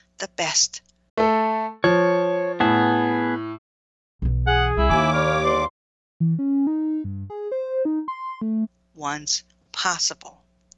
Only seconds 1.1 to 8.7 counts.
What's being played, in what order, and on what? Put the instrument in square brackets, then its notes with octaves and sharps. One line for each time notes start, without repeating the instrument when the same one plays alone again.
[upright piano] A3 A4
[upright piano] F3 [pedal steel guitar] C#5
[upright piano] A2 [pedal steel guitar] B3 G#4 A5
[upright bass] B1 E3
[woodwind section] G#4 [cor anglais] F#5
[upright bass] C2 [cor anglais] E4
[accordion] D#2 D6 [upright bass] D#3 [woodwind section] G#5
[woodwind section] D4 B5 F6 [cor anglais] C#5
[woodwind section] E2 G2 C6 [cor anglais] D5
[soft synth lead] E3
C#4
D#4
G2
G#4
C5
D#4
C6
A3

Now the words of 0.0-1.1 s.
the best